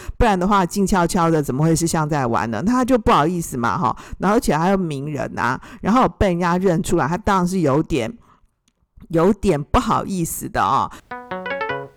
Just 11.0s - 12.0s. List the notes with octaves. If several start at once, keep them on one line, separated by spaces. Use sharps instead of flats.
B3
F#3
B4
C#4 C#5
A4
C#3 B4